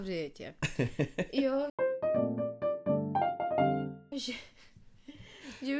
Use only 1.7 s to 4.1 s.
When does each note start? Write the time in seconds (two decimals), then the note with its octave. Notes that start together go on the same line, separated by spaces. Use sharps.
1.79 C5
2.02 D#5
2.14 A#2 A3 C4 D5
2.38 D5
2.62 D5
2.86 G2 D3 A3 D5
3.15 G5
3.22 F5
3.40 F5
3.51 D#5
3.57 F2 D3 G3 C4 F5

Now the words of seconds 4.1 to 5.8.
že, že